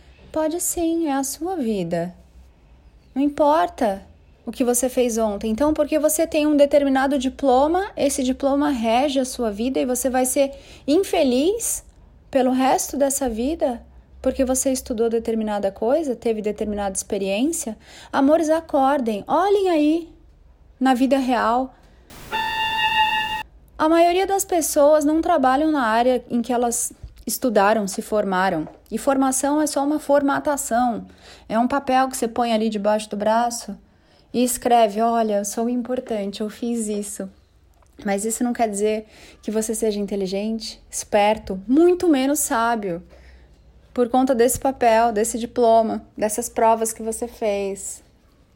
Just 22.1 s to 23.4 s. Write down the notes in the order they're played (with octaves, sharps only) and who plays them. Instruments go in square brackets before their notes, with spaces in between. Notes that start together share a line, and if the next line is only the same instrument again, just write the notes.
[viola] A5 A#5